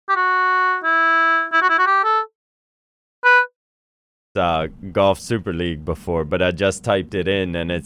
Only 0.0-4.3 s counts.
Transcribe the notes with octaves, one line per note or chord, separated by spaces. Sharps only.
G4
F#4
E4
E4
F#4
E4
F#4
G4
A4
B4